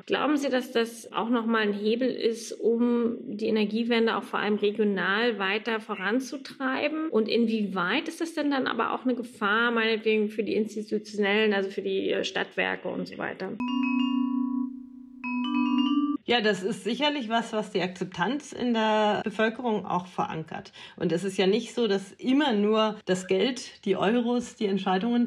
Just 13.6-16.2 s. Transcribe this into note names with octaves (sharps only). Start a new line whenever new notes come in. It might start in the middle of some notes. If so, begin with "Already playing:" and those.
Already playing: B3
C#4
B3
C#4
B3
D4
B3
C#4
C#4
D4